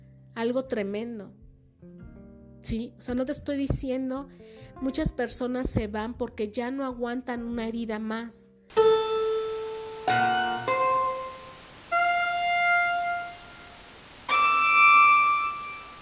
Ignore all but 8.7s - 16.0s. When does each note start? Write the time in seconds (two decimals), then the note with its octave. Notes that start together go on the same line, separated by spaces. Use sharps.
8.77 A4
10.08 A#2 F#5
10.68 C5
11.92 F5
14.28 D6 E6